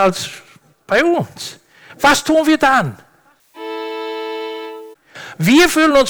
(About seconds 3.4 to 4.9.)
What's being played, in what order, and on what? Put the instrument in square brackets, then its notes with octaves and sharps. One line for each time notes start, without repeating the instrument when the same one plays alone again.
[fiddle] E4 A4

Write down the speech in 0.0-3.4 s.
als bei uns. Was tun wir dann?